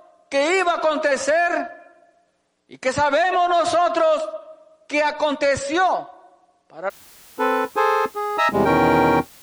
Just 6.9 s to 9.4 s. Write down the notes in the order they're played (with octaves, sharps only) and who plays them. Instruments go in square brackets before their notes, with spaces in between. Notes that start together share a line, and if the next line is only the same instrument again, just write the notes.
[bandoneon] C4 A4 B4
G#4 A4 C5 G#5
G#4
D#5 E5 G#5 A#5 D#6 E6
E2 C3 G3 G#3
E2 B2 D#3 C#4 A#4 G5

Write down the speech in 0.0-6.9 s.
que iba a acontecer y que sabemos nosotros que aconteció para